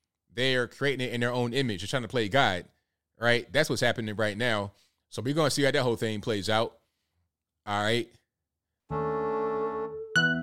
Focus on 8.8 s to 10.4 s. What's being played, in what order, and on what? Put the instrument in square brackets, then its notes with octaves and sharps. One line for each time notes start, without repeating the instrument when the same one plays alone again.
[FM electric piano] D#2 [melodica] A3 C#4 D4 [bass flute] A4
[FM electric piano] E2 B3 E5 [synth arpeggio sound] F#6